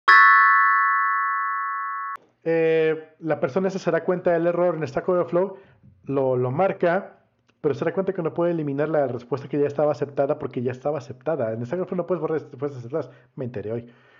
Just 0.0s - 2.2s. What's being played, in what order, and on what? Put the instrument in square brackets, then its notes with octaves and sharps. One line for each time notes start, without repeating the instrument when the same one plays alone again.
[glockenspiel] C#6 E6 F#6 G#6 A6 B6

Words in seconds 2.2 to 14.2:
eh, la persona se dará cuenta del error en Stack Overflow, lo, lo marca, pero se da cuenta que no puede eliminar la respuesta que ya estaba aceptada porque ya estaba aceptada. En Overflow no puedes borrar respuestas aceptadas. Me enteré hoy.